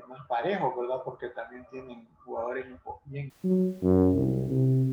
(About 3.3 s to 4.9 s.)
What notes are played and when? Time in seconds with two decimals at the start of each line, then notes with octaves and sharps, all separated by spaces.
3.44 F#3
3.83 F#2
4.15 C2
4.50 C3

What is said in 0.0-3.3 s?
más parejos, ¿verdad? Porque también tienen jugadores bien